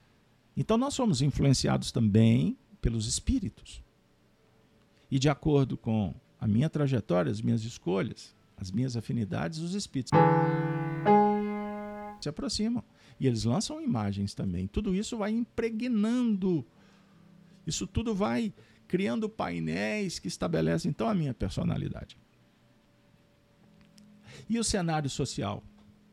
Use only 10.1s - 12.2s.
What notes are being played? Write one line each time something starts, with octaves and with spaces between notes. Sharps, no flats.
D3 E3 G#4
G#3 G#4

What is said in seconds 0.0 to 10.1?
Então nós somos influenciados também pelos espíritos. E de acordo com a minha trajetória, as minhas escolhas, as minhas afinidades, os espíritos